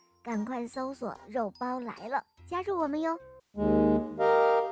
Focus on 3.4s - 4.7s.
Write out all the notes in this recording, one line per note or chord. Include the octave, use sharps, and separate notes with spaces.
D#2 G#3
G4 A#4 D#5 F5